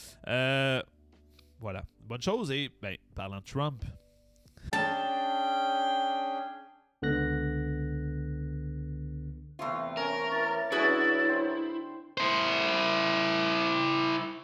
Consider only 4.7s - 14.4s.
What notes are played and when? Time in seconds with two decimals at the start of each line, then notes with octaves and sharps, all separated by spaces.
4.73 C#4 D4 G#4 G5 A5
7.02 C#2 D3 B3 F#6 A#6
9.59 E2 C3 A3 F4
9.97 C#4 A#4
10.32 E3 A6
10.72 D3 F#3 C#4 E4 F#4 G#4 B4
11.29 C5 G5
12.18 E4 C5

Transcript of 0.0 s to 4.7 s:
Euh, voilà. Bonne chose. Et, ben, parlant de Trump,